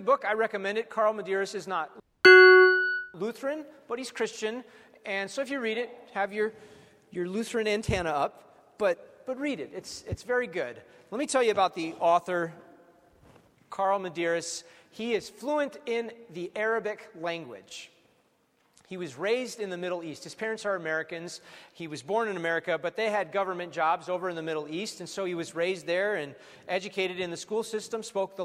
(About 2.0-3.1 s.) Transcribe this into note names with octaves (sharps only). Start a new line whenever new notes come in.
F#4 F#6